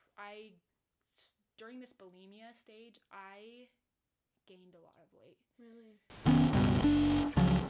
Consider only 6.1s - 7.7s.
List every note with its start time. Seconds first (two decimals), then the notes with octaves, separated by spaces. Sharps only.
6.25 F1 D#3 B3 C#4
6.53 C#2 G2 B2
6.80 F#1 D4
7.36 C#2 C#3 F3 F#3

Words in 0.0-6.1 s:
I during this bulimia stage I gained a lot of weight. Really?